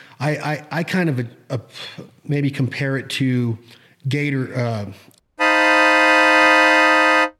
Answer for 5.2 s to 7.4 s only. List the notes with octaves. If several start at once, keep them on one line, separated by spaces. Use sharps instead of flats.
D#4 C5 F5 A5 B5 D#6